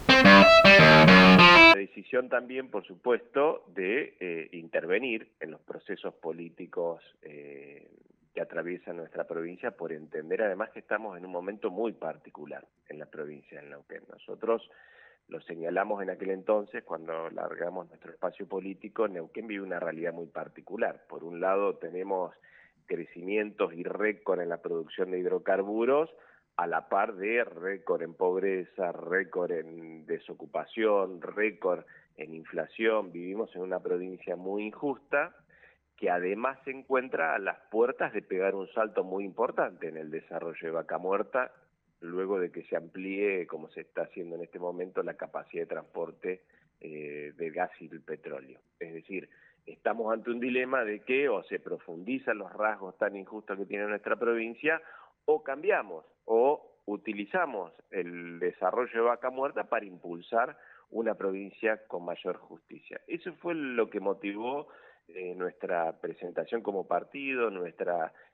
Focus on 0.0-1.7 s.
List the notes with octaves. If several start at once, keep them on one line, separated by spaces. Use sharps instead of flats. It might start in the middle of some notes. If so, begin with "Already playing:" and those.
C4
G2
E5
G3
D#2
F#2
F3
E4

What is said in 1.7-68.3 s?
decisión también, por supuesto, de eh, intervenir en los procesos políticos atraviesa nuestra provincia por entender además que estamos en un momento muy particular en la provincia de Neuquén. Nosotros lo señalamos en aquel entonces cuando largamos nuestro espacio político, Neuquén vive una realidad muy particular. Por un lado tenemos crecimientos y récord en la producción de hidrocarburos, a la par de récord en pobreza, récord en desocupación, récord en inflación. Vivimos en una provincia muy injusta que además se encuentra a las puertas de pegar un salto muy importante en el desarrollo de Vaca Muerta, luego de que se amplíe, como se está haciendo en este momento, la capacidad de transporte eh, del gas y del petróleo. Es decir, estamos ante un dilema de que o se profundizan los rasgos tan injustos que tiene nuestra provincia, o cambiamos, o utilizamos el desarrollo de Vaca Muerta para impulsar una provincia con mayor justicia. Eso fue lo que motivó eh, nuestra presentación como partido, nuestra